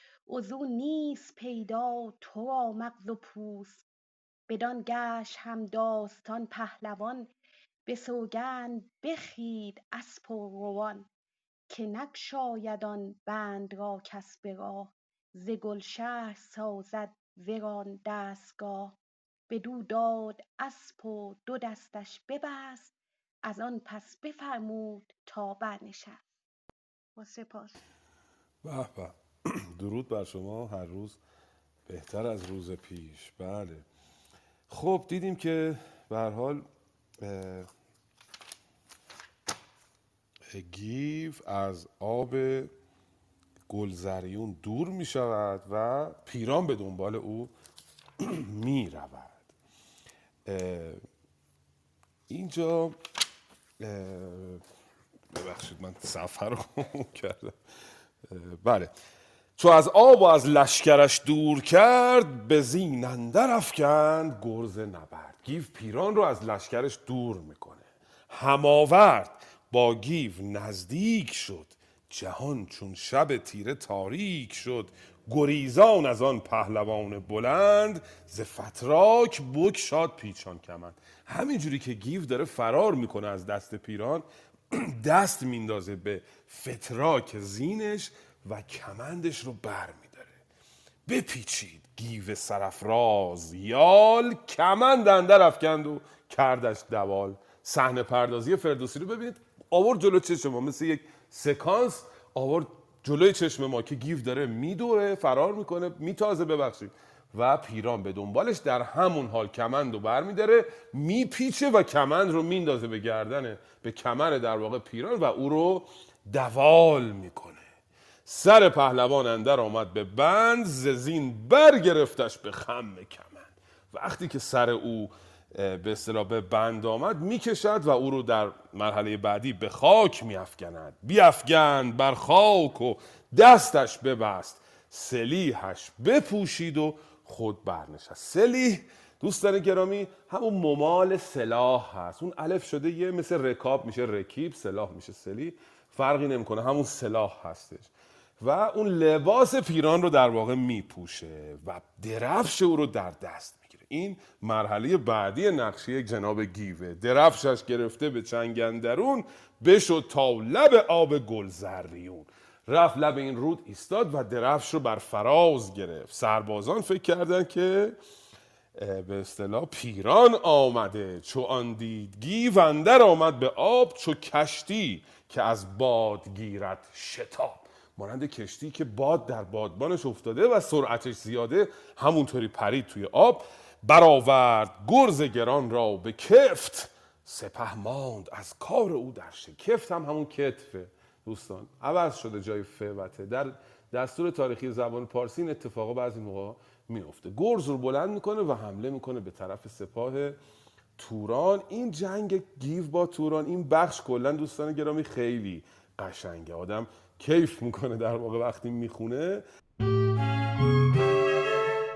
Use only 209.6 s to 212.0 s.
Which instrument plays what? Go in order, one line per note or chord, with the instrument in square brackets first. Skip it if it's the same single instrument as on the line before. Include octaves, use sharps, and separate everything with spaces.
[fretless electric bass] A2 [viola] G4
[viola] C#4 F5 [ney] G#5
[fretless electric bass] F#2 C3 B3 [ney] G#4 [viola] C#6
[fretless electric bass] D3 [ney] G4 [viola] C#5 E5
[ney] A4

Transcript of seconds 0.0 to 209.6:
وزو نیست پیدا تو را مغز و پوست. بدان گشت همداستان پهلوان به سوگند بخرید اسپ و روان که نگشاید آن بند را کس به راه ز گلشرح سازد ورا دستگاه. بدو داد اسپ و دو دستش ببست از آن پس بفرمود تا برنشست. با سپاس. به به. درود بر شما. هر روز بهتر از روز پیش. بله. خب دیدیم که به هر حال گیو از آب گلزریون دور می شود و پیران به دنبال او می رود. اینجا ببخشید من سفر رو کردم. بله. چو از آب و از لشکرش دور کرد به زین اندر افکند گرز نبرد. گیو پیران رو از لشکرش دور می‌کنه. هماورد با گیو نزدیک شد. جهان چون شب تیره تاریک شد. گریزان از آن پهلوان بلند ز فتراک بگشاد پیچان کمند. همینجوری که گیو داره فرار می‌کنه از دست پیران دست میندازه به فتراک زینش. و کمندش رو بر میداره. بپیچید گیو سرفراز یال کمند اندر افکند و کردش دوال. صحنه پردازی فردوسی رو ببینید آورد جلو چشم ما. مثل یک سکانس آورد جلوی چشم ما که گیف داره میدوه فرار می‌کنه میتازه ببخشید. و پیران به دنبالش در همون حال کمند رو برمیداره میپیچه و کمند رو میندازه به گردن به کمر در واقع پیران و او رو دوال می‌کنه. سر پهلوان اندر آمد به بند ززین برگرفتش به خم کمند. وقتی که سر او به اصطلاح به بند آمد می‌کشد و او رو در مرحله بعدی به خاک میافکند. بیافگند بر خاک و دستش ببست. سلیحش بپوشید و خود برنشست. سلیح دوستان گرامی همون ممال سلاح هست. اون الف شده یه مثل رکاب میشه رکیب سلاح میشه. سلیح فرقی نمی‌کنه همون سلاح هستش. و اون لباس پیران رو در واقع میپوشه و درفش او رو در دست این مرحله بعدی نقشه یک جناب گیوه. درفشش گرفته به چنگندرون بشد تا لب آب گلزریون. رفت لب این رود ایستاد و درفش رو بر فراز گرفت. سربازان فکر کردن که به اصطلاح پیران آمده. چو آن دید گیو اندر آمد به آب چو کشتی که از باد گیرد شتاب. مانند کشتی که باد در بادبانش افتاده و سرعتش زیاده همونطوری پرید توی آب. برآورد گرز گران را به کفت. سپه ماند. از کار او در شکفت هم همون کتفه. دوستان عوض شده جای فوته. در دستور تاریخی زبان پارسی این اتفاقا بعضی موقع میفته گرز رو بلند می‌کنه و حمله می‌کنه به طرف سپاه توران. این جنگ گیو با توران این بخش کلا دوستان گرامی خیلی قشنگه. آدم کیف می‌کنه در واقع وقتی می‌خونه